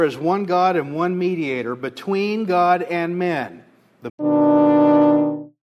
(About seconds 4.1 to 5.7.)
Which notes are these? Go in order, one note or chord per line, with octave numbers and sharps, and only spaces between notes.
B2 D#3 D4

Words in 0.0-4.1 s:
is one God and one mediator between God and men, the